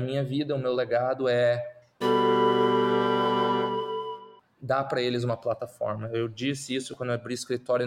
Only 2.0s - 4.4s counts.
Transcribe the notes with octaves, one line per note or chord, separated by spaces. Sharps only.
B2 G3 A4 B5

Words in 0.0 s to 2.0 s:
minha vida, o meu legado é